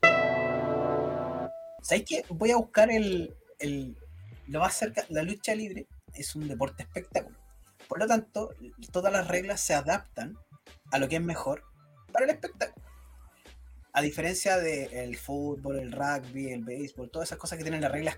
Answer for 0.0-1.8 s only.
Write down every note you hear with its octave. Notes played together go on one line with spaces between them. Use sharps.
F2 B2 D3 E5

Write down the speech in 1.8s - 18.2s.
¿Sabéis qué? Voy a buscar el, el- lo más cerca. La lucha libre es un deporte espectáculo. Por lo tanto, todas las reglas se adaptan a lo que es mejor para el espectáculo. A diferencia del fútbol, el rugby, el béisbol, todas esas cosas que tienen las reglas